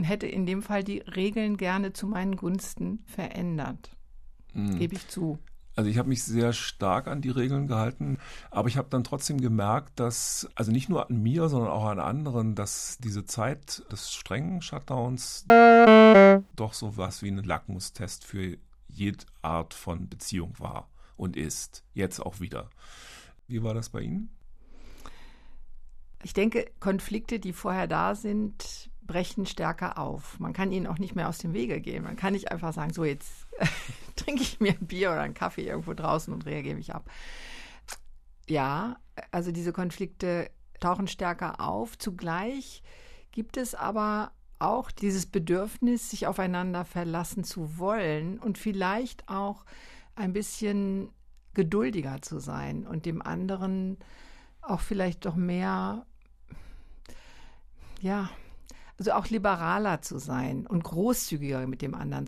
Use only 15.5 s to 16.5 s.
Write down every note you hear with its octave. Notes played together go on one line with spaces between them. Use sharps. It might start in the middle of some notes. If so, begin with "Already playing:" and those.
Already playing: A#3
A3
G3